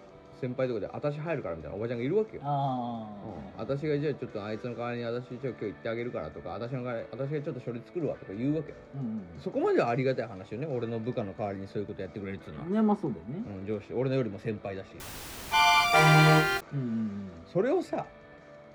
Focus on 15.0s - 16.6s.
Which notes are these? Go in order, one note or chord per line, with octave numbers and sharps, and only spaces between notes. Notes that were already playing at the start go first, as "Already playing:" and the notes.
F5 A5 C6 D6 F#6
D#3 F4 G4 G5 B5 F6